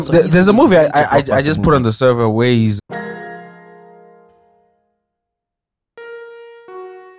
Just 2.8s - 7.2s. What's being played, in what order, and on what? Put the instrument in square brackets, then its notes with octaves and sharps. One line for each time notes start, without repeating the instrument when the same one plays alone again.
[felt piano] F3 G#3 A#4 F5 G#6 A#6
[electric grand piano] A#4
F#4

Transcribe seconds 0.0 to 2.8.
a So there's a movie I, I, I just put on the server where he's